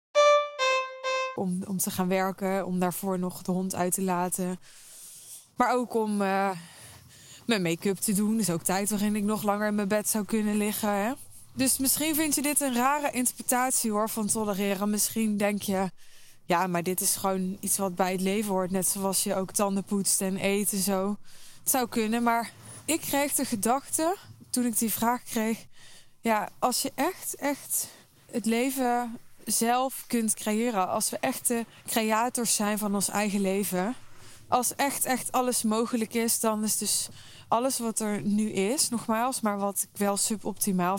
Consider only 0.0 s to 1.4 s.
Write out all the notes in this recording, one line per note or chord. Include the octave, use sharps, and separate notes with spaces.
D5
C5
C5